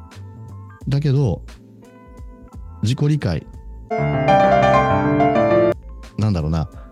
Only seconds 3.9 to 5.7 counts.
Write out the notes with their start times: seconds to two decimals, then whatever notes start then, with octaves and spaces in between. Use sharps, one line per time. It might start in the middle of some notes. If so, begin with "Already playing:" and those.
Already playing: A3 F5
3.98 D2
4.13 C3
4.28 G3 D5 G5
4.40 C2 D5
4.52 F5
4.58 C3 D5 G5
4.74 A3 G5 C6
4.90 G2
5.04 D3
5.20 A3 F5
5.35 A2 D5
5.50 F3 D5